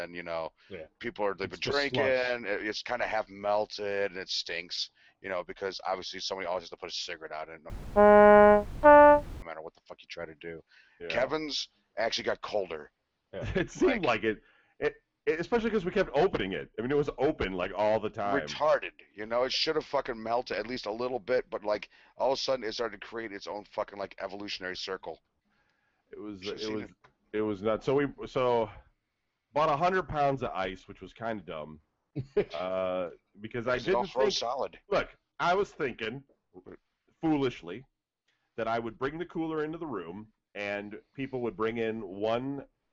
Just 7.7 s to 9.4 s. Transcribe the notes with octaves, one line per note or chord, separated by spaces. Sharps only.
G#3
D4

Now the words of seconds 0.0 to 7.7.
then you know, Yeah. people are they've been drinking. It, it's kind of half melted, and it stinks. You know, because obviously somebody always has to put a cigarette out in it, no